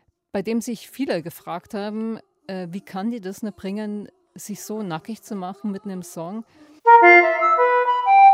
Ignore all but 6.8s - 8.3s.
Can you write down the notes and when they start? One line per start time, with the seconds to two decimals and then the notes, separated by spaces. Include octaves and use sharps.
6.85 A#4
7.01 F4
7.22 E5
7.41 E6
7.57 B4
7.87 B5
8.06 G5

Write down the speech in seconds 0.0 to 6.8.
bei dem sich viele gefragt haben, äh, wie kann die das nicht bringen, sich so nackig zu machen mit einem Song.